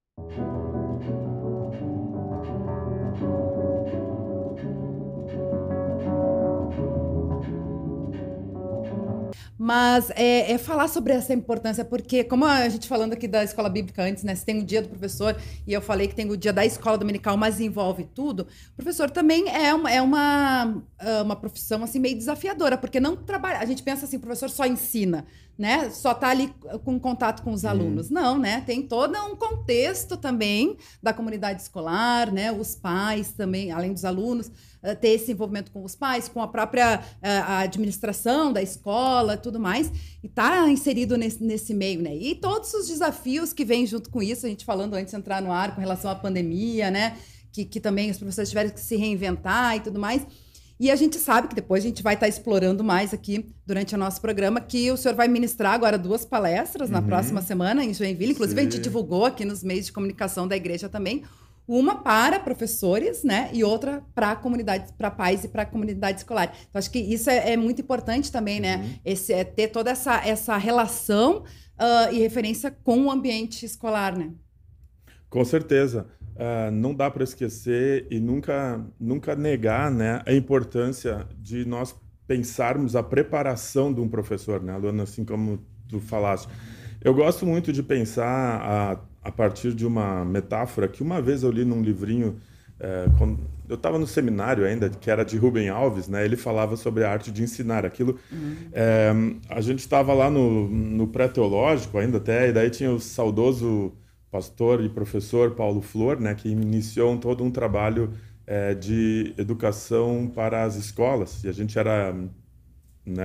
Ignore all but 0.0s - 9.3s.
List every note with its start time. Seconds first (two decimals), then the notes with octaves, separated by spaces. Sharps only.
0.18 E2
0.36 B2 G3 B3 E4
0.54 E2
0.71 B2 G3 B3 E4
0.90 B1
1.07 B2 F#3 A3 C#4
1.25 B1
1.42 B2 F#3 A3 C#4
1.60 A1
1.78 G2 D3
1.96 A1
2.13 G2 D3
2.31 E2
2.49 B2 G3
2.67 E2
2.85 B2 G3
3.02 G1
3.21 F#2 D3 G3 C#4
3.39 G1
3.56 F#2 D3 G3 C#4
3.74 A1
3.92 G2 F#3 C#4 E4
4.10 A1
4.27 G2 F#3 C#4 E4
4.45 C#2
4.62 C#3 G3
4.81 C#2
4.99 C#3 G3
5.17 F#2
5.34 C#3 F#3 C#4
5.52 F#2
5.69 C#3 F#3 C#4
5.87 F#1
6.05 F#2 D3 F#3
6.23 F#1
6.41 F#2 D3 F#3
6.59 E1
6.77 E2 C#3 E3
6.94 E1
7.12 E2 C#3 E3
7.30 C#2
7.47 C#3 E3
7.65 C#2
7.83 C#3 E3
8.01 G2
8.18 F#3 C#4
8.37 G2
8.54 F#3 C#4
8.72 A1
8.90 A2 G3
9.07 A1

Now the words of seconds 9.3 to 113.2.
Mas é, é, falar sobre essa importância, porque, como a gente falando aqui da escola bíblica antes, né? Você tem o dia do professor, e eu falei que tem o dia da escola dominical, mas envolve tudo. O professor também é uma, é uma, ah, uma profissão assim meio desafiadora, porque não trabalha. A gente pensa assim, o professor só ensina, né? Só está ali com contato com os uhum. alunos. Não, né? Tem todo um contexto também da comunidade escolar, né? Os pais também, além dos alunos eh, ter esse envolvimento com os pais, com a própria uh, a administração da escola, tudo mais, e tá inserido nesse, nesse meio, né? E todos os desafios que vêm junto com isso, a gente falando antes de entrar no ar com relação à pandemia, né? Que, que também os professores tiveram que se reinventar e tudo mais. E a gente sabe que depois a gente vai estar tá explorando mais aqui durante o nosso programa, que o senhor vai ministrar agora duas palestras uhum. na próxima semana em Joinville. Inclusive, Sim. a gente divulgou aqui nos meios de comunicação da igreja também uma para professores, né, e outra para comunidades, para pais e para comunidade escolar. Então acho que isso é, é muito importante também, né, uhum. esse é ter toda essa essa relação uh, e referência com o ambiente escolar, né? Com certeza, uh, não dá para esquecer e nunca nunca negar, né, a importância de nós pensarmos a preparação de um professor, né, Luana, assim como tu falaste. Eu gosto muito de pensar a a partir de uma metáfora que uma vez eu li num livrinho, é, quando, eu estava no seminário ainda, que era de Rubem Alves, né? Ele falava sobre a arte de ensinar aquilo. Uhum. É, a gente estava lá no, no pré-teológico ainda até, e daí tinha o saudoso pastor e professor Paulo Flor, né? Que iniciou todo um trabalho é, de educação para as escolas. E a gente era, né?